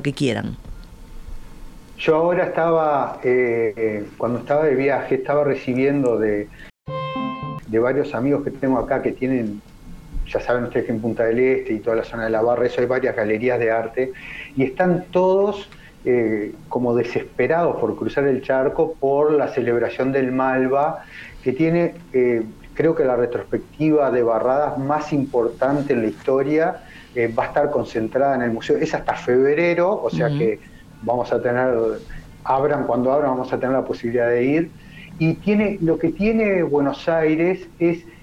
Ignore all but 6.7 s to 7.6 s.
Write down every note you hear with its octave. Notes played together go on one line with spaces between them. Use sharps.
D3 C5
A3 C4
D3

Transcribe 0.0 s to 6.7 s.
que quieran. Yo ahora estaba, eh, cuando estaba de viaje, estaba recibiendo de,